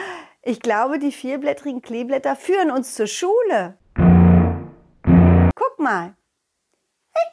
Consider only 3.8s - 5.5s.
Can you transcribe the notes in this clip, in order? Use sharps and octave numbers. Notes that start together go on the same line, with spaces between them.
F2 D3 F3 C4
F2 D3 F3 C4